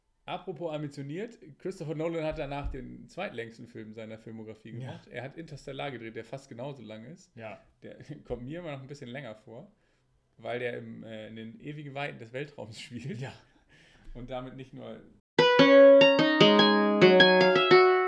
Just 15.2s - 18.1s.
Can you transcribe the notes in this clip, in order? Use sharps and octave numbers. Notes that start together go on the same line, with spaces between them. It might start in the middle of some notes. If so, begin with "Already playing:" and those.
B4
C#4
A#5
D#4
G#3
G#5
F#3
G#5
F5
E5
F#4